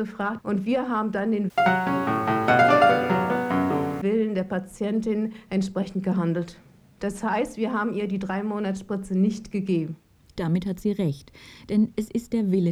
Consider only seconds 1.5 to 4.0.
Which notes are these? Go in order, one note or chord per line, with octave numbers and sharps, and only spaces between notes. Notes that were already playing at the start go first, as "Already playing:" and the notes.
F5
F#3 F#5
C#4
A2
A2
B2 F#5
F5
D4 D5
F5
B3
F#3
B3
F#2
D3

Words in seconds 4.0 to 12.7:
Willen der Patientin entsprechend gehandelt. Das heißt, wir haben ihr die drei Monatsspritze nicht gegeben. Damit hat sie recht, denn es ist der Wille